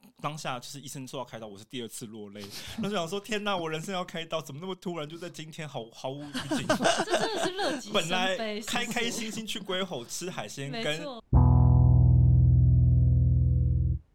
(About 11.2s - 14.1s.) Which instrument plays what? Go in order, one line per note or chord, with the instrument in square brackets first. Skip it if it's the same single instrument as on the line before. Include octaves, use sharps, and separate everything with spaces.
[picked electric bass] B1 E2 B2